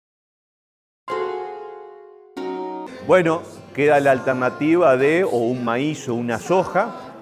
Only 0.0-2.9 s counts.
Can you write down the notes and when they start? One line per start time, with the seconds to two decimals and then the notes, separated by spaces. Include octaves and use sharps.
1.08 F#4 G#4 A4 C5 F5 C6
2.37 F#3 C#4 D#4 A#4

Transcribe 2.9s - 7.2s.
bueno, queda la alternativa de o un maíz o una soja.